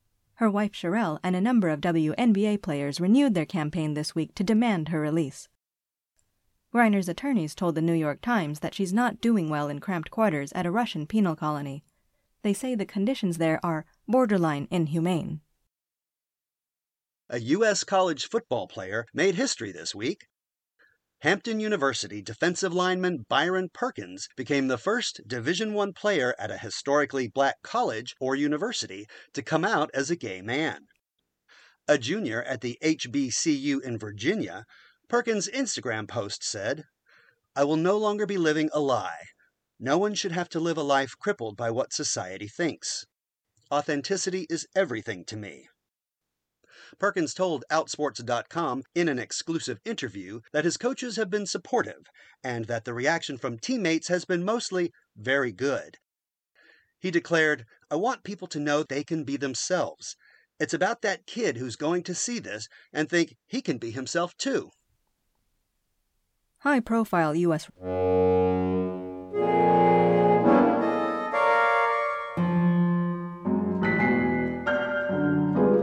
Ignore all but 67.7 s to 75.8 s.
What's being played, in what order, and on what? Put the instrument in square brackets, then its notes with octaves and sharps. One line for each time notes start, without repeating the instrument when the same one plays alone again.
[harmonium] F#2
F2 A#2 G#4
G3 A#3 B3 C#4 D4 E4
[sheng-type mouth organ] A4 D#5
A#4 C#5 D5 F5
C#6
[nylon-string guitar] F3
[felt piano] F#2 G#3
A1 F#6 B6
E1 G#5 C7
D5 F6 G6
F#2 D3
G3 G#3 F4 G#4 B4